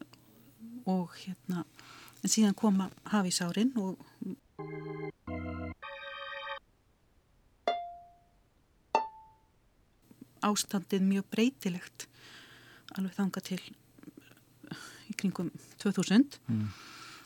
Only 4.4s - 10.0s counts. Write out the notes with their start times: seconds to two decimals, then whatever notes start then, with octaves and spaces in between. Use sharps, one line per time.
4.59 D#3 G4 G#4 C6
5.27 F2 B3 D#4 E5 F5 C6
5.82 C#5 A5 D6 D#6 G6 A#6
7.68 F5
8.95 A5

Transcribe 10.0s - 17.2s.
ástandið mjög breytilegt alveg þanga til í kringum 2000 mm.